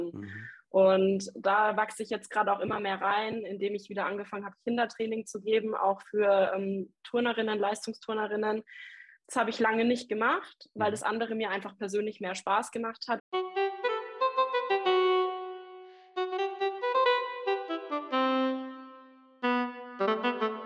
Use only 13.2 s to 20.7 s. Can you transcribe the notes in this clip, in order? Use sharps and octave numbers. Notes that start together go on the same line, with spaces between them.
F#4
G4
B4
A4
C5
C5
B4
G4
F#4
F#4
F#4
G4
G4
B4
C5
B4
G4
E4
D4
C4
B3
G3
A3
B3
A3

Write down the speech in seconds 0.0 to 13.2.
Mhm. Und da wachse ich jetzt gerade auch immer mehr rein, indem ich wieder angefangen habe, Kindertraining zu geben, auch für ähm, Turnerinnen, Leistungsturnerinnen, das habe ich lange nicht gemacht, weil mhm. das andere mir einfach persönlich mehr Spaß gemacht hat.